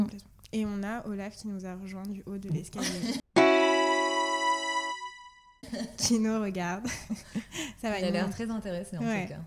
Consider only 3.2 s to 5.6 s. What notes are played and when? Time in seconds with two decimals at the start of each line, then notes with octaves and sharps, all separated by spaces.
3.36 C#4 E4 F#4 B5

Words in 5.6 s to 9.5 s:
qui nous regarde. Ça va, il a l'air très intéressé en tout cas.